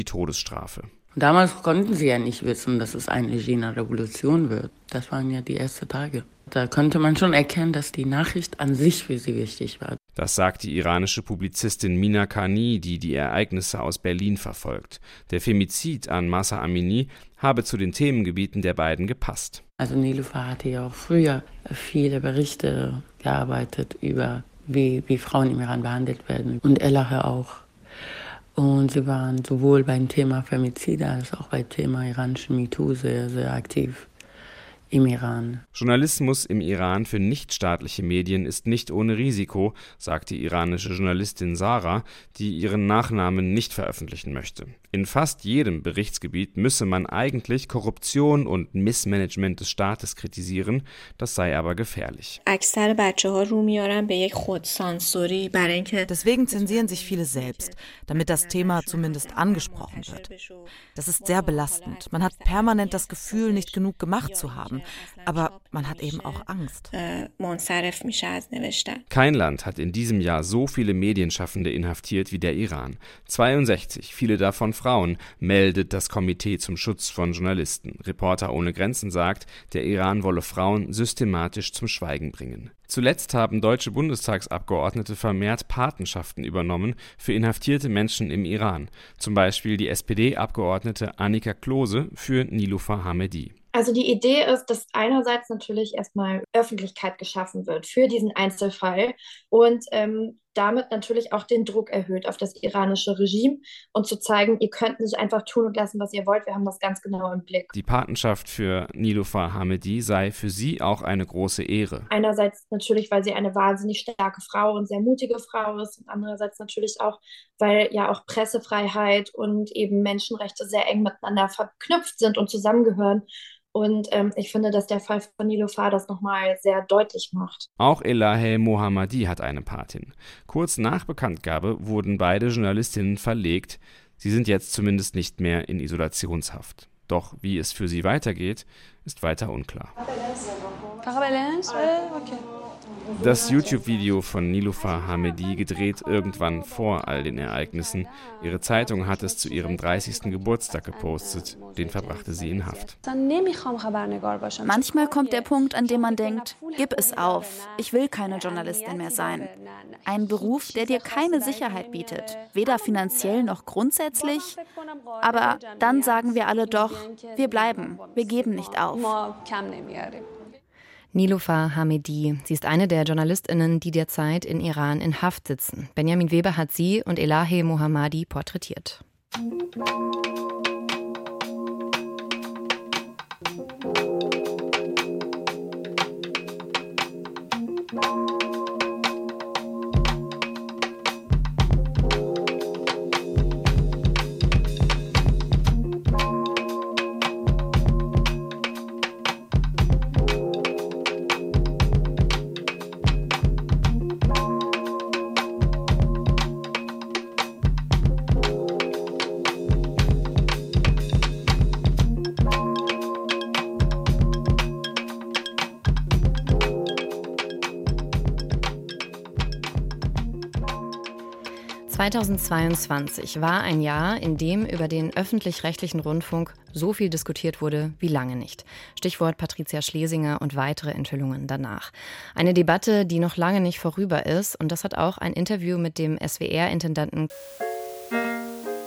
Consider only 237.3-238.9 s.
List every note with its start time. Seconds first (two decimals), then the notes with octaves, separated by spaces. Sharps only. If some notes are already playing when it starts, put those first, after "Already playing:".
Already playing: C#5
237.60 F#4 A4 C#5 F5
238.11 A#3 G4 A#4 D#5
238.63 D#4 G#4 C5 F5